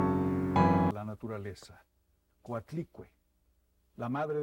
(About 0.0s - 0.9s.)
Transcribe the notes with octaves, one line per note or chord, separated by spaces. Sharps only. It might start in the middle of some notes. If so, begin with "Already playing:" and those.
Already playing: G#1 F#2 C#3 F#3 A5 C#6
G#1 F#2 E3 G#5 B5